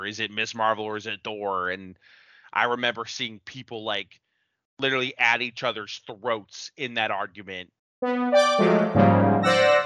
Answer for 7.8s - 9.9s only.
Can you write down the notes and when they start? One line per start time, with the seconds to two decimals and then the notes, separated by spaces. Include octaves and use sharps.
8.02 B3
8.32 D5 G5 D6
8.58 F3 F#3 G#3 A3
8.95 G#2 C#3 F3 G3 A#3
9.42 C5 D5 F#5 E6 A#6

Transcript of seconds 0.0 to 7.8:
Is it Miss Marvel or is it Thor? And I remember seeing people like literally at each other's throats in that argument.